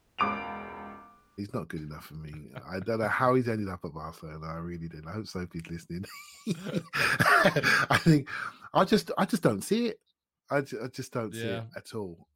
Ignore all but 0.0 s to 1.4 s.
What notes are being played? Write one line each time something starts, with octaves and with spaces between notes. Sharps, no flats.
E1 C#2 D6 D7 F7